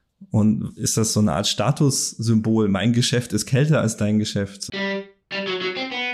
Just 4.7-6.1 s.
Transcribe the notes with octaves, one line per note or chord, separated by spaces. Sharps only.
G3
G3
F#3
F#3
C4
B3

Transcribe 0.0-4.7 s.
Und ist das so eine Art Statussymbol? Mein Geschäft ist kälter als dein Geschäft.